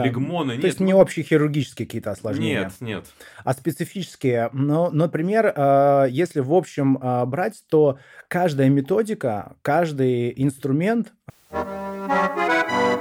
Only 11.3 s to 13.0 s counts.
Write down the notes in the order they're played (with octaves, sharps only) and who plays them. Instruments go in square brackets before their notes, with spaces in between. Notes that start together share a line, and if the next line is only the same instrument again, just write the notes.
[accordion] E2 D#3 G3
G3
F#3 G3 C#4
F4 G#4
E4 B4 F#5
G2 B2 B5